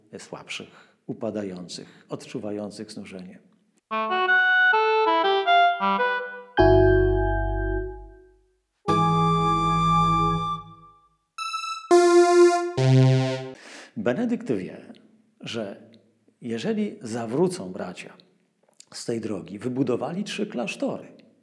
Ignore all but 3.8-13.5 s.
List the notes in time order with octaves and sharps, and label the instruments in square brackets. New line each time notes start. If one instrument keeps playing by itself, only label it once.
[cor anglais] A3
F#4
F#5
A4
E4
G4
F5
G3
B4
[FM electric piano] G1 E4 F#4 G#5 G6
[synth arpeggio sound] G#1 E3 G#5 [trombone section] G#4 [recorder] D6
[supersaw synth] E6
F4
C3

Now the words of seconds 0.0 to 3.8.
słabszych, upadających, odczuwających znużenie.